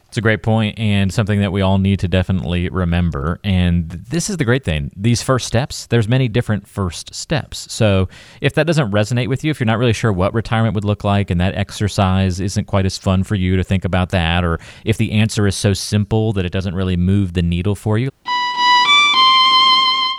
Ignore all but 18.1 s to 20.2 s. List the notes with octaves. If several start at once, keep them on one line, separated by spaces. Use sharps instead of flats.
B5
B5
D6
C6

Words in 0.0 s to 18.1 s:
It's a great point and something that we all need to definitely remember. And this is the great thing. These first steps, there's many different first steps. So if that doesn't resonate with you, if you're not really sure what retirement would look like and that exercise isn't quite as fun for you to think about that, or if the answer is so simple that it doesn't really move the needle for you,